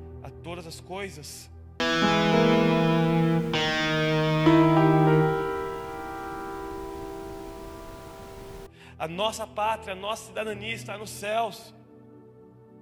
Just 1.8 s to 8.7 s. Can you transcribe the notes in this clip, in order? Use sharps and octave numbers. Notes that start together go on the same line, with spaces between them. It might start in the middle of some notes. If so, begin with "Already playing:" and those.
Already playing: E3 B3
G#3
A#3
D#3
E4
G4
A#4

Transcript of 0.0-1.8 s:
a todas as coisas.